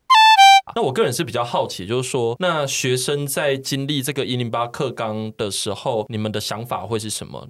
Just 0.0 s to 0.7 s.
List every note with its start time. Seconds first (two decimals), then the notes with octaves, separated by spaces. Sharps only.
0.10 C6
0.15 A5
0.37 G5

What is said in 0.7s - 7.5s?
嗯、那我个人是比较好奇，就是说，那学生在经历这个一零八课纲的时候，你们的想法会是什么？